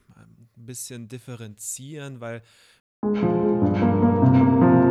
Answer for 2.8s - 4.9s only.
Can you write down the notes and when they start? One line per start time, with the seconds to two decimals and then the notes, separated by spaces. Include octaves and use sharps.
3.03 G#3
3.23 F3
3.43 G#3
3.62 G2
3.82 A#3
4.02 A#3
4.22 C3
4.41 A#3
4.61 F3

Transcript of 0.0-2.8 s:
ein bisschen differenzieren, weil,